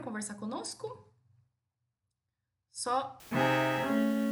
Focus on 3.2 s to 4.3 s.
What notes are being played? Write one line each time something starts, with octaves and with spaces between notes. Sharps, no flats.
C3 D#4 G#4 E5
A3 C#4